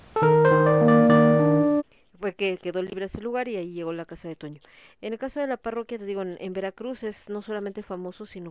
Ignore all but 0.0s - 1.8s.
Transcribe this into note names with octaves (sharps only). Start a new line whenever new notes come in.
A4
D#3 A#4
C5
D#3
D5
A#3
D5
D#3 D5
D4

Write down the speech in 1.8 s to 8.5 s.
fue que quedó libre ese lugar y ahí llegó la casa de Toño. En el caso de la parroquia, te digo, en, Veracruz es no solamente famoso, sino